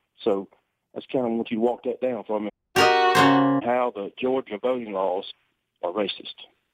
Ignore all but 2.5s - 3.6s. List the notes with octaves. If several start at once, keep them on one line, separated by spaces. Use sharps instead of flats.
F#4 G4 A#4 D#5
C#3 A#3 C5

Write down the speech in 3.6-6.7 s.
How the Georgia voting laws are racist.